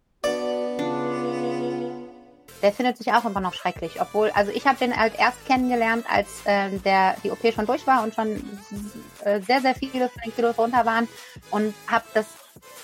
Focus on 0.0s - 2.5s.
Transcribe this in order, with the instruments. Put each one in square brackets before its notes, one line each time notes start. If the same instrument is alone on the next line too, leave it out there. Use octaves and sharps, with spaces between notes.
[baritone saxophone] B3 [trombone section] D4 F#4 [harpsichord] D5
[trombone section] C#3 F4 [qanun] D4